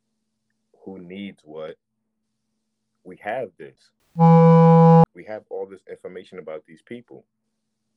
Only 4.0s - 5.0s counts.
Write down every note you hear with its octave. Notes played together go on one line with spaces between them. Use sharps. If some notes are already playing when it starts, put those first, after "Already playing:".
E3